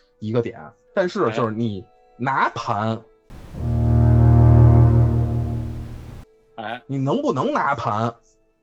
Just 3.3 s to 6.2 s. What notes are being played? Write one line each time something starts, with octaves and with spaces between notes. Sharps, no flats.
D#2 A#2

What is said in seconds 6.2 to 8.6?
哎，你能不能拿盘？